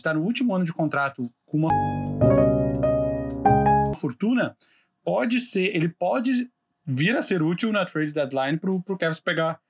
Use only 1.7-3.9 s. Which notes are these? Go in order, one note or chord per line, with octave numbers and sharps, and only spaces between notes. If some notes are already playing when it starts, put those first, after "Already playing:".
Already playing: G1 G2 D#3 G#5
C#2 B2 G3 C#4 D#5
C#5
D#5
D#5
C#2 C#3 G#3 G5
G#5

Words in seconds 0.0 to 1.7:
estar no último ano de contrato com uma